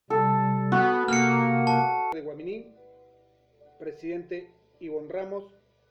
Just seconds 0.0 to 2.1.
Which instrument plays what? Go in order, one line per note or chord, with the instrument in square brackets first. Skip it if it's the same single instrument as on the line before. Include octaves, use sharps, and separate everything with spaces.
[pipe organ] C3 G3 [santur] A4
[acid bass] B3 [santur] F#4
[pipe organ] C3 [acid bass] A#3 [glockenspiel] F6 C#7
[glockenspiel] A5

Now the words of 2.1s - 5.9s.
de Guaminí, presidente Ivonne Ramos,